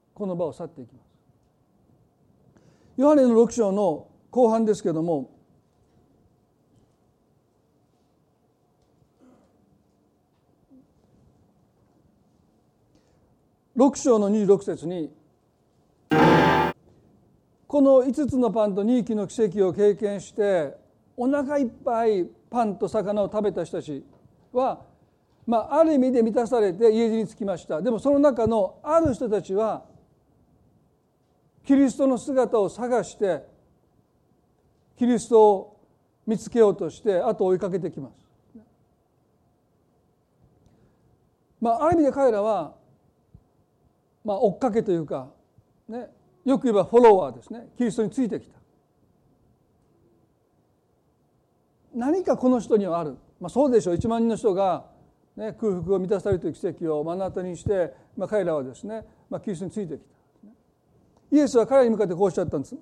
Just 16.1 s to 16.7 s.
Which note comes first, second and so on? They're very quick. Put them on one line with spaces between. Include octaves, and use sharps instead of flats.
D#3 C3 E2 F3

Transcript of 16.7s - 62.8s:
この5つのパンと2匹の奇跡を経験して お腹いっぱいパンと魚を食べた人たちは、まあ、ある意味で満たされて家路に着きました。でもその中のある人たちはキリストの姿を探してキリストを見つけようとして後を追いかけてきます。まあ、ある意味で彼らはまあ追っかけというか、ね、よく言えばフォロワーですね。キリストについてきた。何かこの人にはある、まあ、そうでしょう。1万人の人が、ね、空腹を満たされるという奇跡を目の当たりにして、まあ、彼らはですね、まあ、キリストについてきた。イエスは彼らに向かってこうおっしゃったんです。